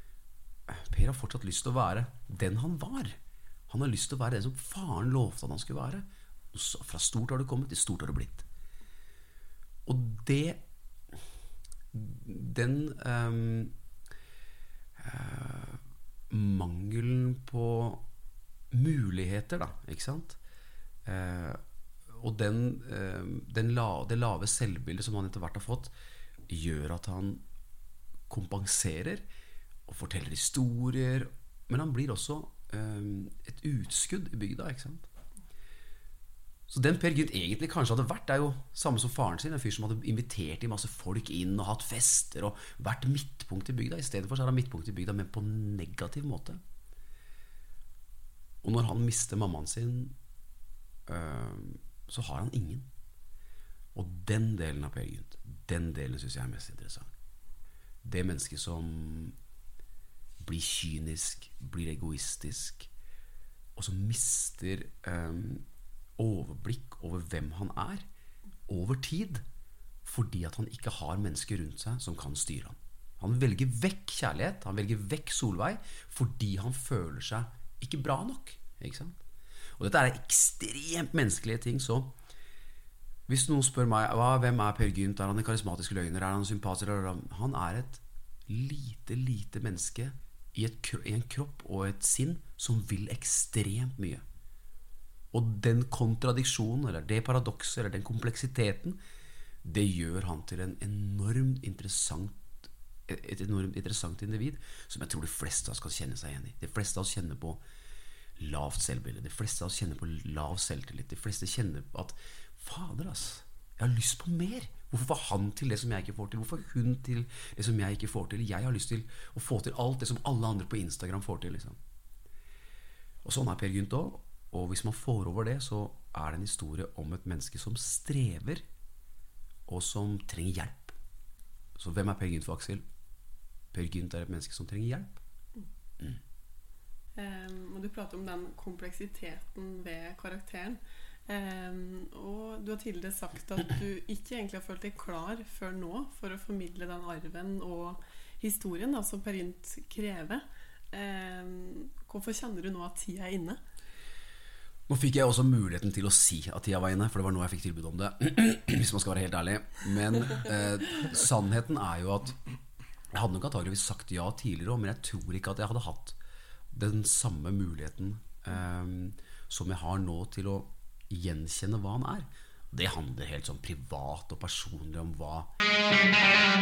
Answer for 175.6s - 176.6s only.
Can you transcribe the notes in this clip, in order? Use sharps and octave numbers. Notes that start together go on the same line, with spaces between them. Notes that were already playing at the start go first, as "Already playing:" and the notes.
Already playing: G#3
G3
G#3
G3
G#3
G3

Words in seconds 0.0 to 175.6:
Per har fortsatt lyst til å være den han var. Han har lyst til å være den som faren lovte at han skulle være. Fra stort har det kommet, til stort har det blitt. Og det Den um, uh, mangelen på muligheter, da, ikke sant? Eh, og den, eh, den la, det lave selvbildet som han etter hvert har fått, gjør at han kompenserer og forteller historier. Men han blir også eh, et utskudd i bygda. ikke sant? Så den Per Gynt egentlig kanskje hadde vært, er jo samme som faren sin. En fyr som hadde invitert i masse folk inn og hatt fester og vært midtpunkt i bygda. I stedet for så er han midtpunkt i bygda, men på negativ måte. Og når han mister mammaen sin, øh, så har han ingen. Og den delen av Per Gynt, den delen syns jeg er mest interessant. Det mennesket som blir kynisk, blir egoistisk, og som mister um, overblikk over hvem han er, over tid, fordi at han ikke har mennesker rundt seg som kan styre ham. Han velger vekk kjærlighet, han velger vekk Solveig, fordi han føler seg ikke bra nok. Ikke og dette er ekstremt menneskelige ting. Så hvis noen spør meg hvem er Per Gynt, er han en karismatisk løgner, er han sympatisk Han er et lite, lite menneske i, et, i en kropp og et sinn som vil ekstremt mye. Og den kontradiksjonen, eller det paradokset, eller den kompleksiteten, det gjør han til en enormt interessant et enormt interessant individ som jeg tror de fleste av oss kan kjenne seg igjen i. De fleste av oss kjenner på lavt selvbilde. De fleste av oss kjenner på lav selvtillit. De fleste kjenner på at Fader, ass. Jeg har lyst på mer. Hvorfor får han til det som jeg ikke får til? Hvorfor får hun til det som jeg ikke får til? Jeg har lyst til å få til alt det som alle andre på Instagram får til. Liksom. Og sånn er Per Gynt òg. Og hvis man får over det, så er det en historie om et menneske som strever, og som trenger hjelp. Så hvem er Per Gynt for Aksel? Per Gynt er et menneske som trenger hjelp. Mm. Um, og Du prater om den kompleksiteten ved karakteren. Um, og du har tidligere sagt at du ikke egentlig har følt deg klar før nå for å formidle den arven og historien da, som Per Gynt krever. Um, hvorfor kjenner du nå at tida er inne? Nå fikk jeg også muligheten til å si at tida var inne, for det var nå jeg fikk tilbud om det. Hvis man skal være helt ærlig. Men eh, sannheten er jo at jeg hadde nok antageligvis sagt ja tidligere òg, men jeg tror ikke at jeg hadde hatt den samme muligheten eh, som jeg har nå til å gjenkjenne hva han er. Det handler helt sånn privat og personlig om hva